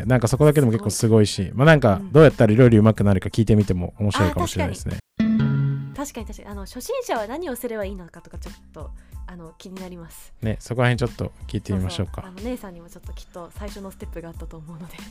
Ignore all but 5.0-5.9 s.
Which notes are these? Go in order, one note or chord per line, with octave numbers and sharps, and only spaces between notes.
A3
C#3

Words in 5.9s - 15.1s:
確かに確かに。あの初心者は何をすればいいのかとかちょっとあの気になります。ねそこら辺ちょっと聞いてみましょうか。あの姉さんにもちょっときっと最初のステップがあったと思うので。